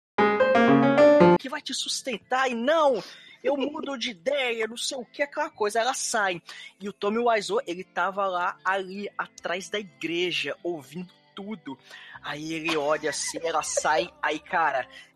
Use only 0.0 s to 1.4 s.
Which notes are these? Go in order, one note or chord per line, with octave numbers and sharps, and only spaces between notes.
G#3
C5
A#3
C#3
C#4
D4
F3